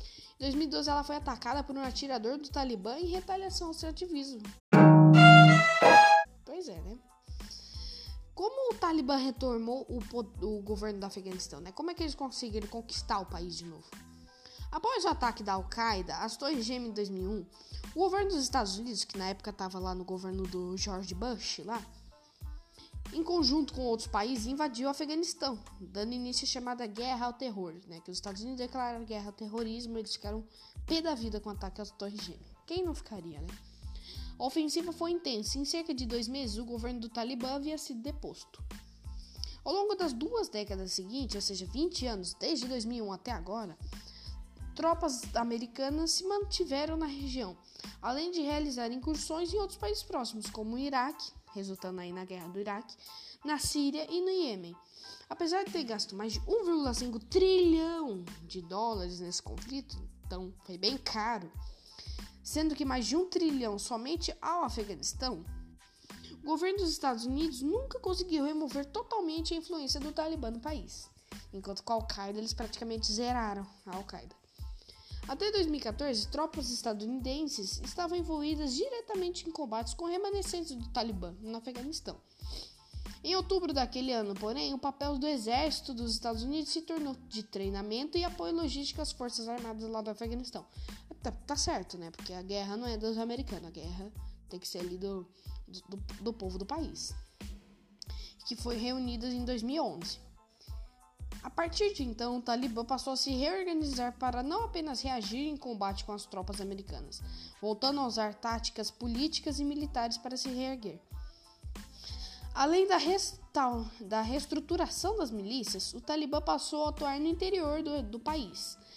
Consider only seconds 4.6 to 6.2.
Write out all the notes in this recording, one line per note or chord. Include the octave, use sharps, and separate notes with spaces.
D#3 F#3 G#3
F5
E5
E5 G#5 A#5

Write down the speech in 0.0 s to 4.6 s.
Em 2012, ela foi atacada por um atirador do Talibã em retaliação ao seu ativismo.